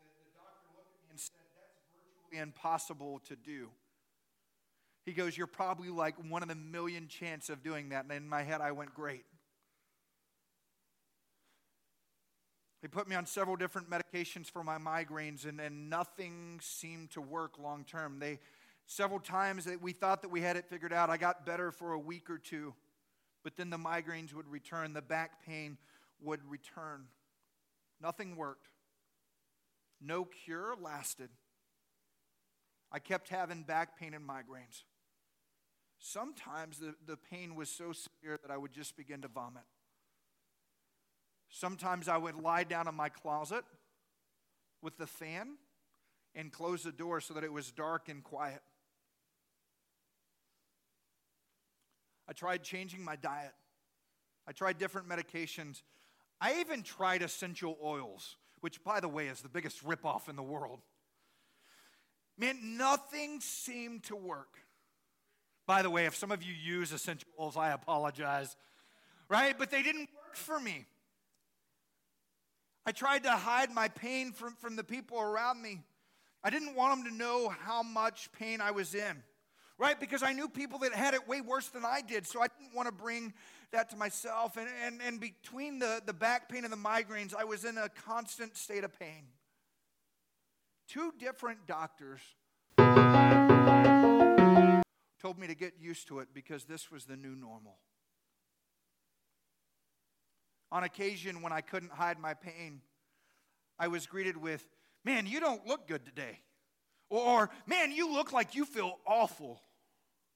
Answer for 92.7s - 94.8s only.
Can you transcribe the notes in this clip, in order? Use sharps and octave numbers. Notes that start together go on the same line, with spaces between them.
B2
B2
C#4
C#4
B2
C#4
C#4
A#3
F4
F#3
F4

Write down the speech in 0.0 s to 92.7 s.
The, the doctor looked at me and said, That's impossible to do. He goes, You're probably like one in a million chance of doing that. And in my head, I went, Great. They put me on several different medications for my migraines, and, and nothing seemed to work long term. They several times that we thought that we had it figured out. I got better for a week or two, but then the migraines would return, the back pain would return. Nothing worked. No cure lasted. I kept having back pain and migraines. Sometimes the, the pain was so severe that I would just begin to vomit. Sometimes I would lie down in my closet with the fan and close the door so that it was dark and quiet. I tried changing my diet. I tried different medications. I even tried essential oils, which, by the way, is the biggest ripoff in the world. Man, nothing seemed to work. By the way, if some of you use essential oils, I apologize, right? But they didn't work for me. I tried to hide my pain from, from the people around me. I didn't want them to know how much pain I was in right? Because I knew people that had it way worse than I did. So I didn't want to bring that to myself. And, and, and between the, the back pain and the migraines, I was in a constant state of pain. Two different doctors